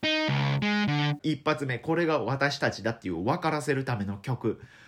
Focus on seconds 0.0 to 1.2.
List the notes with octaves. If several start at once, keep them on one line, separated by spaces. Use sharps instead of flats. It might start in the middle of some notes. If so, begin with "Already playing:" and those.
D#4
C#2
G#3
D3